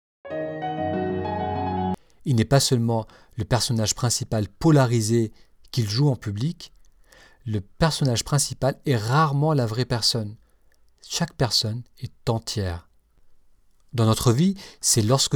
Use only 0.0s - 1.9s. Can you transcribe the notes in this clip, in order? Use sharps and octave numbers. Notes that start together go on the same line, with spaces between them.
C#5
D#3 D#5
D#3
D#3 F#5
F#2 D#5
F#2 F#4
F#2
G#3 G#5
F#2 F#5
F#2 G#5
G#5
F#3
F#5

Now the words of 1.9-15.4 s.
Il n'est pas seulement le personnage principal polarisé qu'il joue en public, le personnage principal est rarement la vraie personne. Chaque personne est entière. Dans notre vie, c'est lorsque